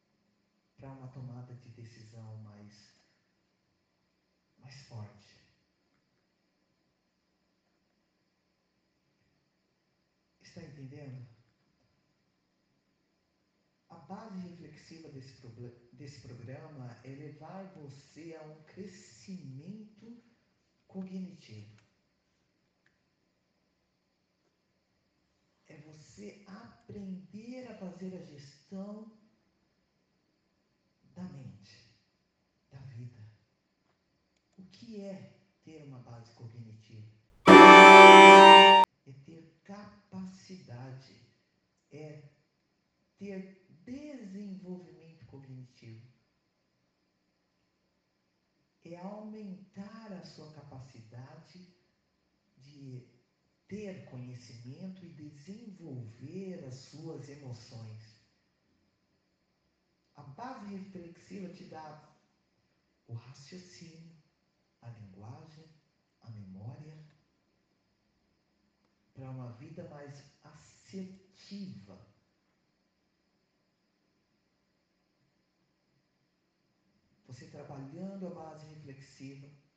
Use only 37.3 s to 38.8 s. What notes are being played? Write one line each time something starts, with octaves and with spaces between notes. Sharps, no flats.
E3 F#3 G3 D4 A4 D6
A#5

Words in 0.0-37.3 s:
para uma tomada de decisão mais mais forte. Está entendendo? A base reflexiva desse, desse programa é levar você a um crescimento cognitivo. É você aprender a fazer a gestão da mente, da vida. O que é ter uma base cognitiva?